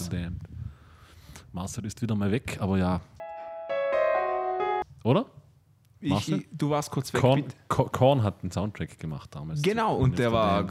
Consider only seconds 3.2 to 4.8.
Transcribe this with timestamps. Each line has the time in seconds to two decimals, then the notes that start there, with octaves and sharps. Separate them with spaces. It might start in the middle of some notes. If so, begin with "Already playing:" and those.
Already playing: E5 G#5
3.69 C#5 E5
3.92 C5 D#5
4.15 F#4
4.60 G#4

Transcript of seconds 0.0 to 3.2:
the Damned. Marcel ist wieder mal weg, aber ja,